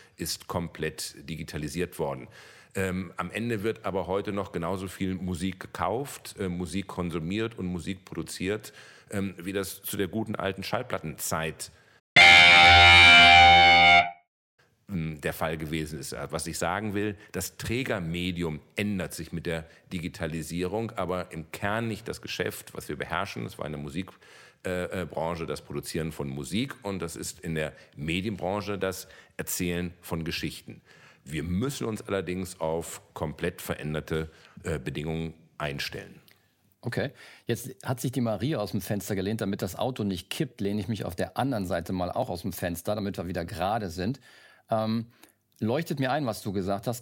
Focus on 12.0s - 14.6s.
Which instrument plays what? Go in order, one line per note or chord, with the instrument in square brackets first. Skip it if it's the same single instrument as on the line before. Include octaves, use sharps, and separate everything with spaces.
[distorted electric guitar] F5 G5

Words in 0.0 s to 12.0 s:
ist komplett digitalisiert worden. Ähm, am Ende wird aber heute noch genauso viel Musik gekauft, äh, Musik konsumiert und Musik produziert, ähm, wie das zu der guten alten Schallplattenzeit